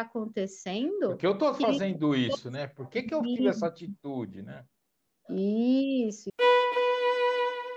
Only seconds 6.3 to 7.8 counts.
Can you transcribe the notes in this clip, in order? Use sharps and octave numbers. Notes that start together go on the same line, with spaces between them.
B4
B4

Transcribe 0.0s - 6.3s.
acontecendo? Por que eu tô fazendo isso, né? Por que, que eu tive essa atitude, né? Isso,